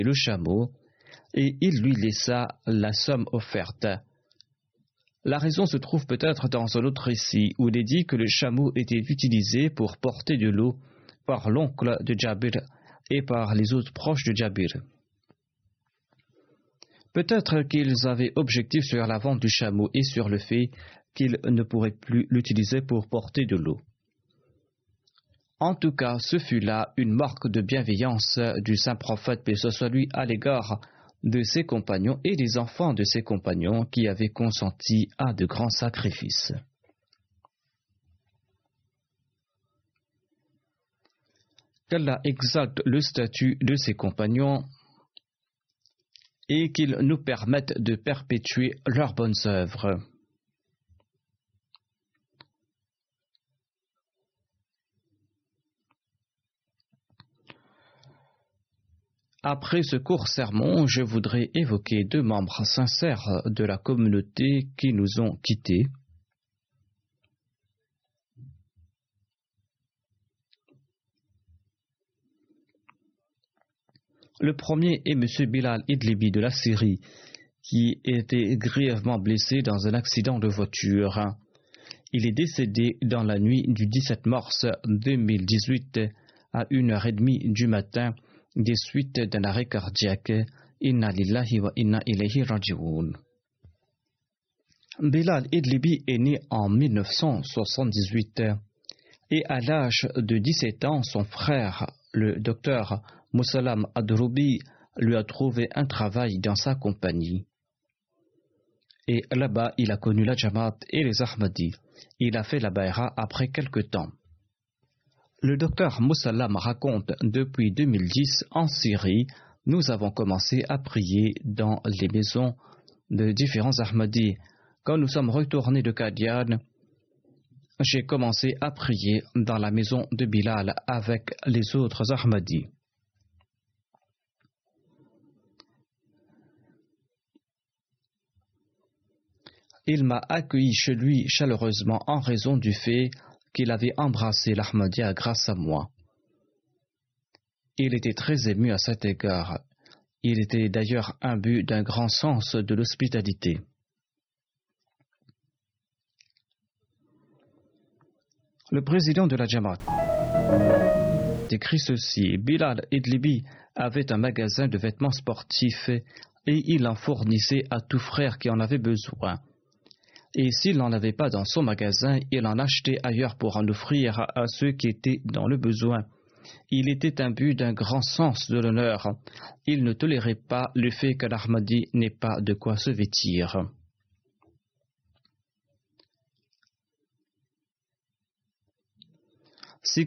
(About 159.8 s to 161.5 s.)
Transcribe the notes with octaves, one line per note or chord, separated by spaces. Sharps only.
E1 G#5
E5
E1
D#5
E1 E5
E1 E5
G#2 C#5
D#5
F#3 C#5
F#3 D#5
G#1
E1
A#3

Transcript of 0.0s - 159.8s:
le chameau et il lui laissa la somme offerte. La raison se trouve peut-être dans un autre récit où il est dit que le chameau était utilisé pour porter de l'eau par l'oncle de Jabir et par les autres proches de Jabir. Peut-être qu'ils avaient objectif sur la vente du chameau et sur le fait qu'ils ne pourraient plus l'utiliser pour porter de l'eau. En tout cas, ce fut là une marque de bienveillance du saint prophète, paix soit lui, à l'égard de ses compagnons et des enfants de ses compagnons qui avaient consenti à de grands sacrifices. qu'Allah exalte le statut de ses compagnons et qu'il nous permette de perpétuer leurs bonnes œuvres. Après ce court sermon, je voudrais évoquer deux membres sincères de la communauté qui nous ont quittés. Le premier est M. Bilal Idlibi de la Syrie, qui était grièvement blessé dans un accident de voiture. Il est décédé dans la nuit du 17 mars 2018 à 1h30 du matin des suites d'un arrêt cardiaque. Inna lillahi wa inna ilayhi raji'un. Bilal Idlibi est né en 1978 et à l'âge de 17 ans, son frère, le docteur Moussalam Adroubi, lui a trouvé un travail dans sa compagnie. Et là-bas, il a connu la Jamaat et les Ahmadis. Il a fait la Baïra après quelque temps. Le docteur Moussalam raconte depuis 2010 en Syrie, nous avons commencé à prier dans les maisons de différents Ahmadis. Quand nous sommes retournés de Kadian, j'ai commencé à prier dans la maison de Bilal avec les autres Ahmadis. Il m'a accueilli chez lui chaleureusement en raison du fait qu'il avait embrassé l'Ahmadiyya grâce à moi. Il était très ému à cet égard. Il était d'ailleurs imbu d'un grand sens de l'hospitalité. Le président de la Jamaat